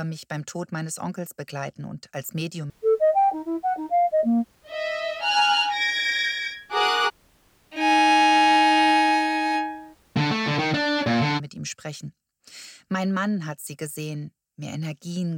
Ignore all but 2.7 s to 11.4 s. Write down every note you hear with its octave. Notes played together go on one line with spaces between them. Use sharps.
A4
D#5
G5
D#4
E4
F#5
D#4
F5
D#5
A#3
D#5 E5
G#5 A#5 F6 F#6
G#6 A#6 D7
F#4 G#4 A#4 D6 D#6 F#6
D#4 G#5
D3
A3
D3
D#3
D4
A#2
D3